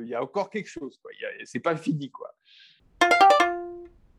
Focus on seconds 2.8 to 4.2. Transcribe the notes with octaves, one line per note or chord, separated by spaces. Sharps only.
F4
F5
G4
D5
F4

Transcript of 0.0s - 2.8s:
Il y a encore quelque chose, quoi. C'est pas fini, quoi.